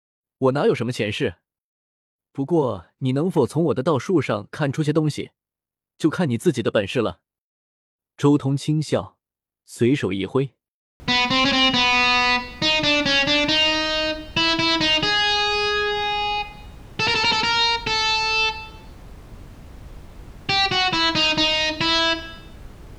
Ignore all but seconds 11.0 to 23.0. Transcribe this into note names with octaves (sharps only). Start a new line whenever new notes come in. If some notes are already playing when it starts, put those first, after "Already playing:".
B3
C4
C#4
C4
B3
D#4
D4
C#4
D4
D#4
E4
E4
D#4
G#4
A4
A#4
A4
A#4
A4
A#4
A4
G4
F#4
E4
D#4
D#4
E4